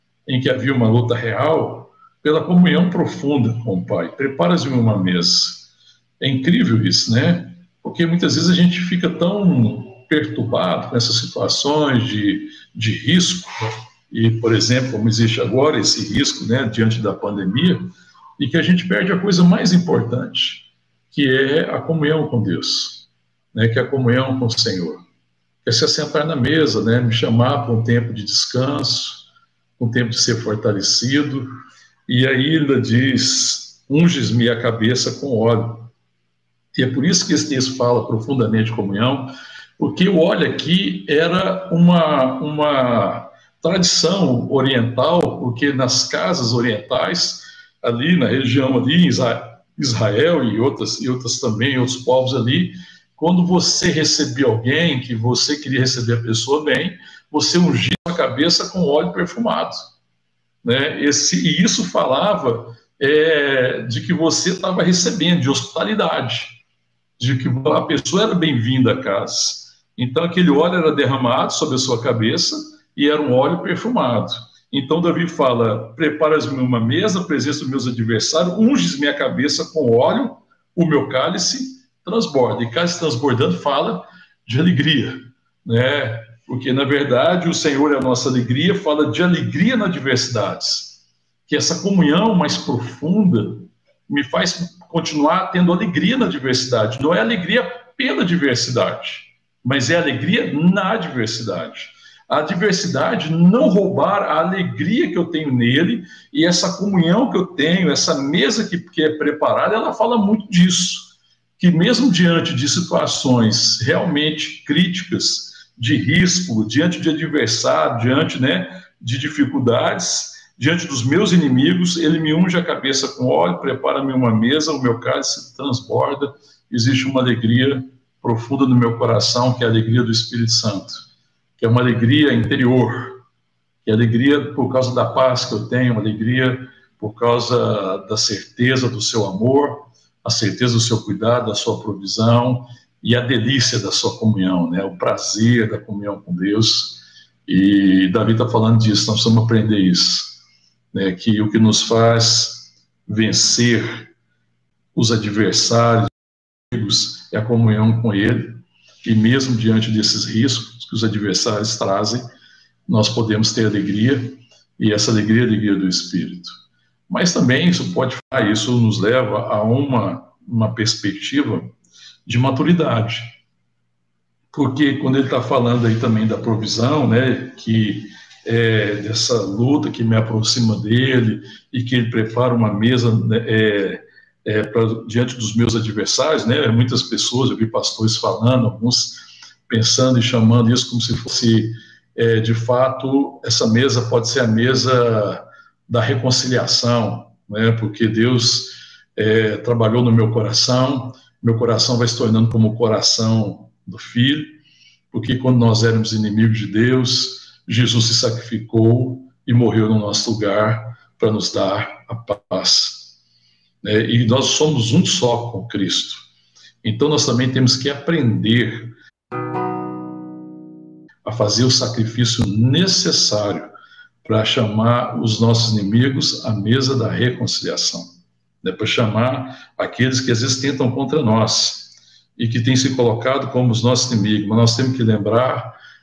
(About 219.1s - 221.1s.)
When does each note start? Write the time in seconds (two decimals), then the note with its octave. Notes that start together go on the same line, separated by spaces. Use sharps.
219.32 B2 D#3 G5
219.54 F#3 B3 F#4 B4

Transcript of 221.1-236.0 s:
a fazer o sacrifício necessário para chamar os nossos inimigos à mesa da reconciliação, né, para chamar aqueles que às vezes tentam contra nós e que têm se colocado como os nossos inimigos. Mas nós temos que lembrar